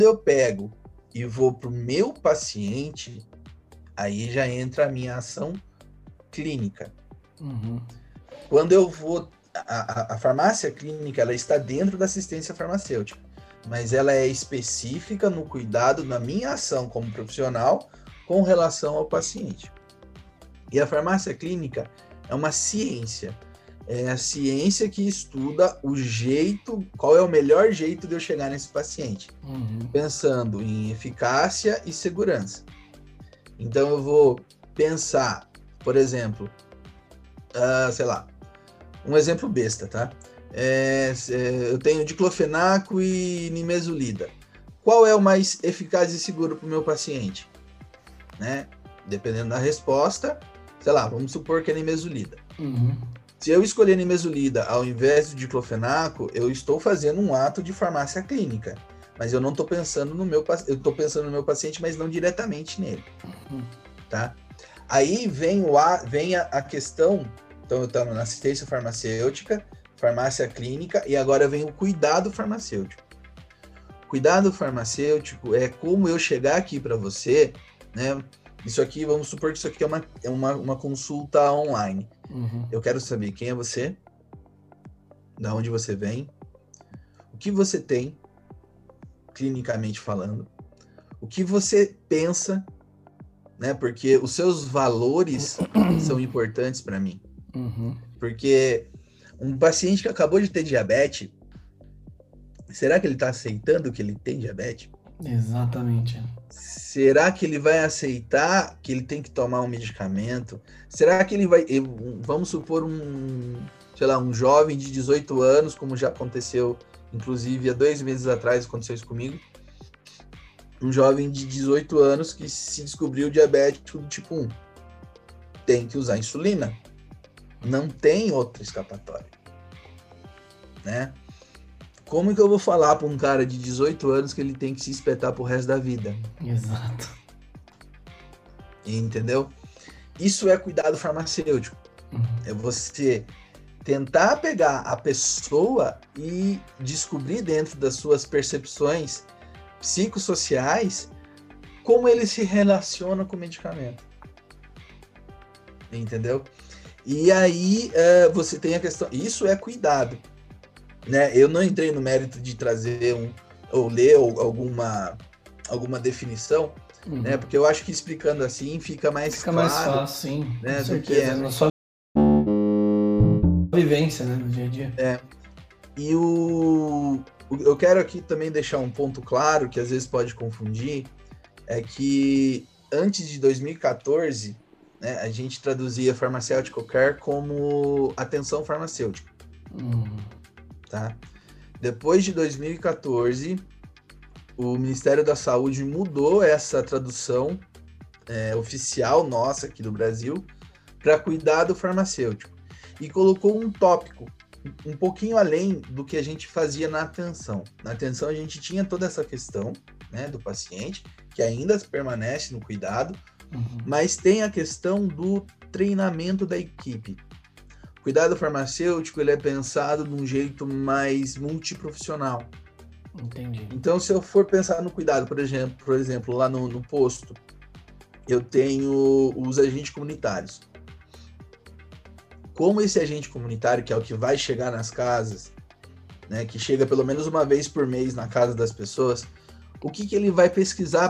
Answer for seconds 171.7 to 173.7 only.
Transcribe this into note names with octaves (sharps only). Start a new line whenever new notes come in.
D2
G#2
A2 C3 E3
E2 F3 D4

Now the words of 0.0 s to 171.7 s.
eu pego e vou para o meu paciente, aí já entra a minha ação clínica. Uhum. Quando eu vou. A, a, farmácia clínica ela está dentro da assistência farmacêutica, mas ela é específica no cuidado na minha ação como profissional com relação ao paciente. E a farmácia clínica é uma ciência. É a ciência que estuda o jeito, qual é o melhor jeito de eu chegar nesse paciente, uhum. pensando em eficácia e segurança. Então eu vou pensar, por exemplo, uh, sei lá, um exemplo besta, tá? É, é, eu tenho diclofenaco e nimesulida. Qual é o mais eficaz e seguro para o meu paciente? Né? Dependendo da resposta, sei lá, vamos supor que é nimesulida. Uhum. Se eu escolher nimesulida ao invés do diclofenaco, eu estou fazendo um ato de farmácia clínica. Mas eu não estou pensando no meu eu estou pensando no meu paciente, mas não diretamente nele. Uhum. Tá? Aí vem, o a, vem a, a questão, então eu estava na assistência farmacêutica, farmácia clínica, e agora vem o cuidado farmacêutico. Cuidado farmacêutico é como eu chegar aqui para você, né? Isso aqui, vamos supor que isso aqui é uma, é uma, uma consulta online. Uhum. Eu quero saber quem é você, da onde você vem, o que você tem, clinicamente falando, o que você pensa, né? Porque os seus valores são importantes para mim. Uhum. Porque um paciente que acabou de ter diabetes, será que ele está aceitando que ele tem diabetes? Exatamente. Será que ele vai aceitar que ele tem que tomar um medicamento? Será que ele vai. Vamos supor um, sei lá, um jovem de 18 anos, como já aconteceu, inclusive há dois meses atrás aconteceu isso comigo. Um jovem de 18 anos que se descobriu diabético do tipo 1. Tem que usar insulina. Não tem outra escapatória. Né? Como que eu vou falar para um cara de 18 anos que ele tem que se espetar pro resto da vida? Exato. Entendeu? Isso é cuidado farmacêutico. Uhum. É você tentar pegar a pessoa e descobrir dentro das suas percepções psicossociais como ele se relaciona com o medicamento. Entendeu? E aí uh, você tem a questão. Isso é cuidado né? Eu não entrei no mérito de trazer um ou ler ou alguma alguma definição, uhum. né? Porque eu acho que explicando assim fica mais fica claro, mais fácil, sim, né? Que é na sua